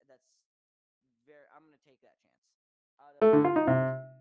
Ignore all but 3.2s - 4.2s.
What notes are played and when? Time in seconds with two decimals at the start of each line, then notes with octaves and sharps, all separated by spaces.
3.22 A3
3.33 D3
3.44 F4
3.56 D#4
3.67 C3